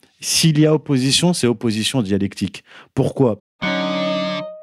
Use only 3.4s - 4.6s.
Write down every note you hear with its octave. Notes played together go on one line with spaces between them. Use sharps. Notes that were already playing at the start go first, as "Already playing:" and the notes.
D3 F#3 C#4 D#4 D#5 F#5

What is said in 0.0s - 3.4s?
S'il y a opposition, c'est opposition dialectique. Pourquoi?